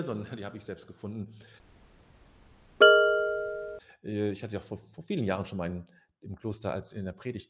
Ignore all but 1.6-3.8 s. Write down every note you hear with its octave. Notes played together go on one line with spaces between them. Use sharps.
G#4 A#4 D#5 F6 F#7